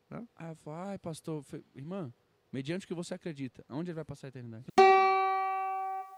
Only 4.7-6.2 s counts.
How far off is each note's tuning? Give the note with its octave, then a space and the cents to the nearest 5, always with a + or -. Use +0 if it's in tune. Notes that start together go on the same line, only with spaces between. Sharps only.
G4 -40 D6 +5